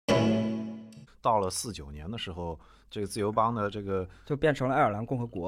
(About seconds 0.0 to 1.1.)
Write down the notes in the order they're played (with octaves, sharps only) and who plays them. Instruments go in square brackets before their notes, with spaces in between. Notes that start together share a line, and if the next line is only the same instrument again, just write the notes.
[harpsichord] A2 C3 F#3 A3 C#4 E4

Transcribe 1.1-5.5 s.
到了四九年的时候，这个自由邦的这个就变成了爱尔兰共和国。